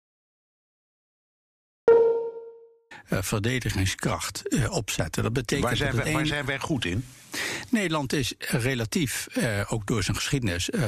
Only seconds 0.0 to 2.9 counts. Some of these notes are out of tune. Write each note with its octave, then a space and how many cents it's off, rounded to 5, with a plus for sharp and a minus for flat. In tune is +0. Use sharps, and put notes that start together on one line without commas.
A#4 -20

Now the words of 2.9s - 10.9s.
eh, verdedigingskracht eh, opzetten. Dat betekent Waar zijn, dat wij, waar een- zijn wij goed in? Nederland is relatief, eh, ook door zijn geschiedenis,